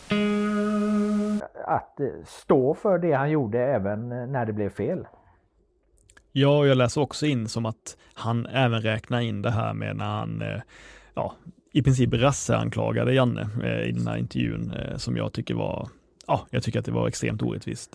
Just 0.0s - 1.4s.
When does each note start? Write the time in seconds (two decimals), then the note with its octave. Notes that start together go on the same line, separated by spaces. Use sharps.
0.11 G#3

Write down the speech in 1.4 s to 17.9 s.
att stå för det han gjorde även när det blev fel. Ja, jag läser också in som att han även räknar in det här med när han eh, ja, i princip rasseanklagade Janne eh, i den här intervjun eh, som jag tycker var ja, jag tycker att det var extremt orättvist.